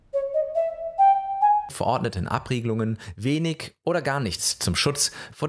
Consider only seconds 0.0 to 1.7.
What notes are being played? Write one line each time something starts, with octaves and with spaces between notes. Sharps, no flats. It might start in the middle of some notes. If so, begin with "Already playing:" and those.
C#5
D#5
E5
G5
G#5